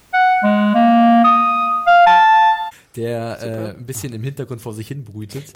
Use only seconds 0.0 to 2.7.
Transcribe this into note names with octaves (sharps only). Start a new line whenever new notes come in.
F#5
G#3
A#3
D#6
F5
A5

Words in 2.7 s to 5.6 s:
der äh, ein bisschen im Hintergrund vor sich hin brütet.